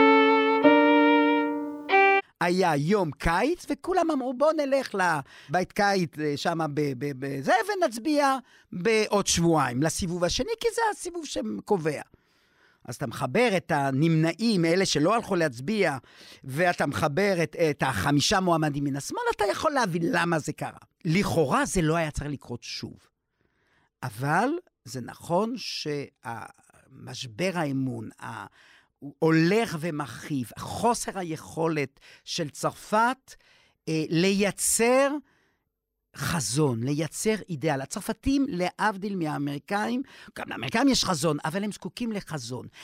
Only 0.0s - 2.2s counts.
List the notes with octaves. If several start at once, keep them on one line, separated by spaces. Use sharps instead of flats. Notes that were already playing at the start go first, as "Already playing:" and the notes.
Already playing: C#4 A4
D4 A#4
G4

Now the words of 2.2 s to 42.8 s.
היה יום קיץ, וכולם אמרו, בואו נלך לבית קיץ אה, שם בזה, ונצביע בעוד שבועיים לסיבוב השני, כי זה הסיבוב שקובע. אז אתה מחבר את הנמנעים, אלה שלא הלכו להצביע, ואתה מחבר את, את החמישה מועמדים מן השמאל, אתה יכול להבין למה זה קרה. לכאורה זה לא היה צריך לקרות שוב. אבל זה נכון שהמשבר האמון, הולך ומכאיב, חוסר היכולת של צרפת אה, לייצר חזון, לייצר אידאל. הצרפתים, להבדיל מהאמריקאים, גם לאמריקאים יש חזון, אבל הם זקוקים לחזון.